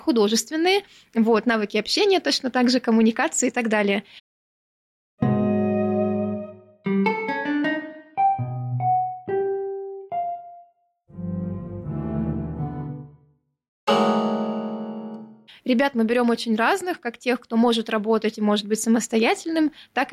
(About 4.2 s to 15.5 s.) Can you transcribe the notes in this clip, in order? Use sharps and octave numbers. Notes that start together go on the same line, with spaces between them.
G#2 C3 F#3 G#3 B3 D#5 A#6
G3
A4
C#4
D4
D#4
G5
B2
F#5
G4
F5
G1 F3
D#2 B2 D3 E3 A3
B2 D3 B3
D#3 E3 F#3 G#3 A3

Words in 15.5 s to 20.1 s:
Ребят мы берем очень разных, как тех, кто может работать и может быть самостоятельным, так